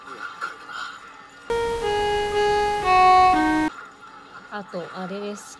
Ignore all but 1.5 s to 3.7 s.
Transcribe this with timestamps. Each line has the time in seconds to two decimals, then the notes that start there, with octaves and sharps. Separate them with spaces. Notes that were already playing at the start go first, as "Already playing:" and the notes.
Already playing: A#4
1.83 G#4
2.33 G#4
2.84 F#4
3.35 D#4